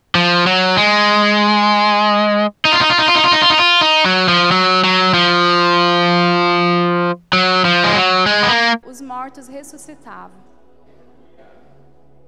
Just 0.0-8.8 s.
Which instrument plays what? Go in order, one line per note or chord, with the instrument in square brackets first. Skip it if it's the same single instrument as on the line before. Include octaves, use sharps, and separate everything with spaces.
[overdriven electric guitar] F3
F#3
G#3
D#4
F4
D#4
F4
D#4
F4
D#4
F4
D#4
F4
D#4
F4
D#4
F#3
F3
F#3
F#3
F3
F#3
F3
G#3
F#3
G#3
B3
A#3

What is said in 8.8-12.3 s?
os mortos ressuscitavam.